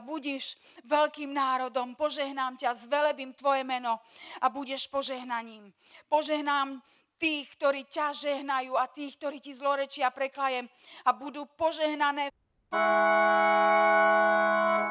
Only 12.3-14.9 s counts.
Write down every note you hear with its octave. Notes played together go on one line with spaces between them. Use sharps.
G#3 E4 F#5 C#6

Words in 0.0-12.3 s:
budíš veľkým národom, požehnám ťa, zvelebím tvoje meno a budeš požehnaním. Požehnám tých, ktorí ťa žehnajú a tých, ktorí ti zlorečia preklajem a budú požehnané